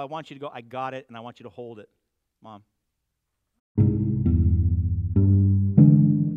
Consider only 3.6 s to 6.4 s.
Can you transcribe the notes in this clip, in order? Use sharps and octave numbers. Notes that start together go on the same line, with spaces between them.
C2 G#2
G1 E2
G2
D3 E3 G#3 D4